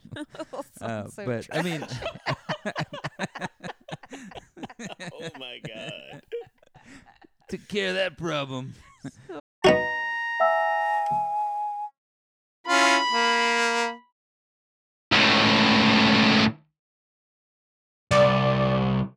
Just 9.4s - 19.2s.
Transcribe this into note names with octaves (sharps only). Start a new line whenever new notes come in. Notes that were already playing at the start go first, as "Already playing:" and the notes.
B3 D#4 F#4 A#5
E5 F#5 G#5 E6
C#4 E4 F4 B5
A#3
C#2 A2
C2 D5